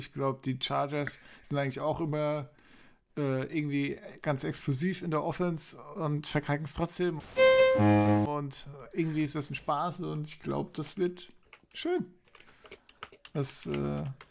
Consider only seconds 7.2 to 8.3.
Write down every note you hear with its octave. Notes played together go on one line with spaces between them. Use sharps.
C5
G#2